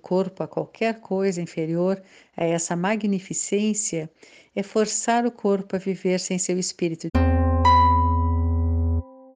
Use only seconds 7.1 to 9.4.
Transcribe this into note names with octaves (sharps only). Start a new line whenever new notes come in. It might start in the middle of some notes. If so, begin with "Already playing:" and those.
E2 C4
B5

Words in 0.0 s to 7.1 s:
corpo a qualquer coisa inferior a essa magnificência é forçar o corpo a viver sem seu espírito